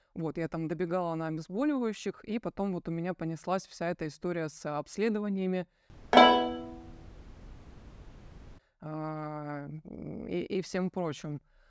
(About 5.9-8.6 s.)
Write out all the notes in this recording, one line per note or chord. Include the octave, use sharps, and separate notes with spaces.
B3 E4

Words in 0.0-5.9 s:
Вот, я там добегала на обезболивающих, и потом вот у меня понеслась вся эта история с обследованиями